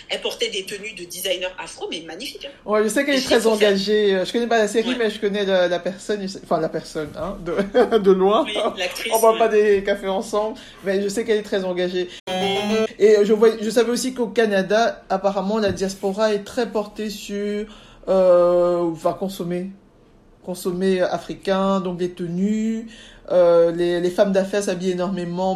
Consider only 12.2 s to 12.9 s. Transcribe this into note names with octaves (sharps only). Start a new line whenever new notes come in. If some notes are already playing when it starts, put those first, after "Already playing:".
F#3
G3
G#3
A3